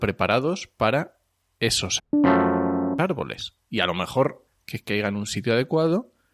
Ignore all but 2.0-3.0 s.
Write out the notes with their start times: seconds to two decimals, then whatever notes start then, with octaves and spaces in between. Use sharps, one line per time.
2.13 D4
2.24 F#2 F3 A3 C#4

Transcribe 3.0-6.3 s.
árboles. Y a lo mejor que caiga en un sitio adecuado,